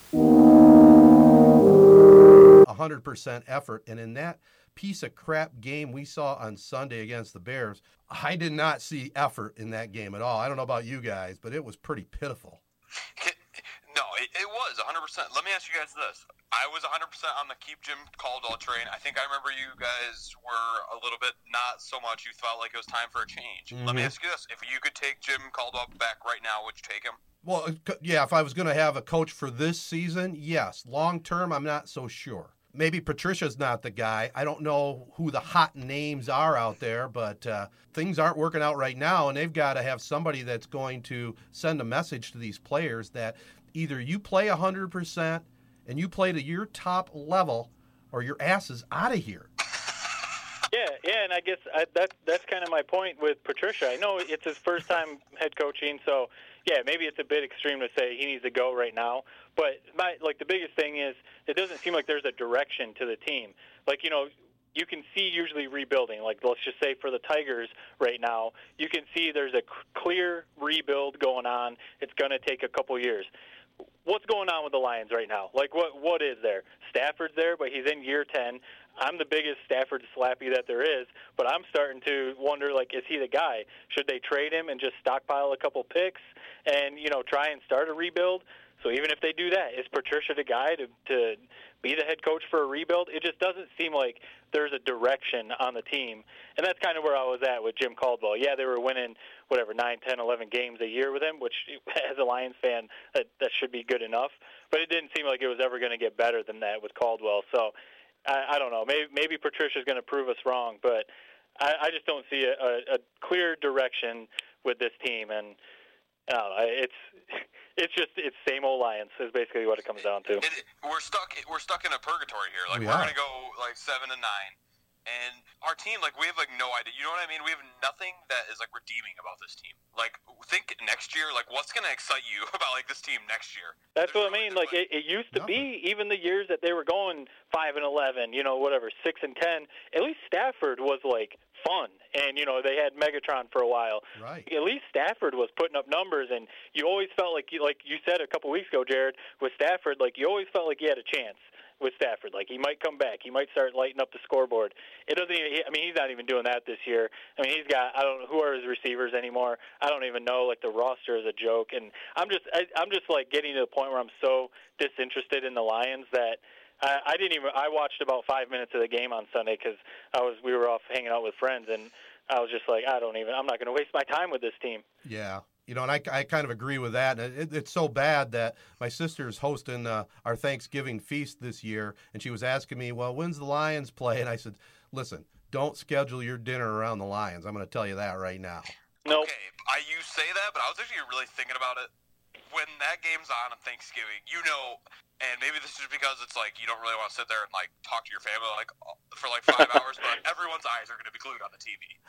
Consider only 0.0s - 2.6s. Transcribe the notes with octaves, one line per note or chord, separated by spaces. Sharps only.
D#2 D#3 B3 D#4
G#2 D#3 G3